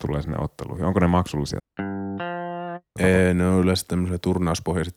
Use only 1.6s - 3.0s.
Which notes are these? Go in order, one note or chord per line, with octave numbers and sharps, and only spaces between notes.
G2
F3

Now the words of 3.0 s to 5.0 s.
Ei, ne on yleensä tämmöisiä turnauspohjaiset.